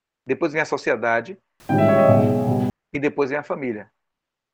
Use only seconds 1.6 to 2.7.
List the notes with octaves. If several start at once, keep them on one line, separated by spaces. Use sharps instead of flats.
A#1 G#2 D#3 G3 C#4 G5
E5
C#5
D#5
B1 B2 G#3
B2 G3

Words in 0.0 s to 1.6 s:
depois vem a sociedade